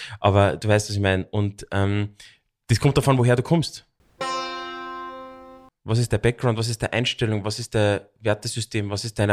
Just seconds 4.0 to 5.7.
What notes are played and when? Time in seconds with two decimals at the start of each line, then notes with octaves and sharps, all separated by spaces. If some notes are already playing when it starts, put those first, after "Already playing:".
4.21 C4 F4 C5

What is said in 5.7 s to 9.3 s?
Was ist der Background, was ist der Einstellung, was ist der Wertesystem, was ist deine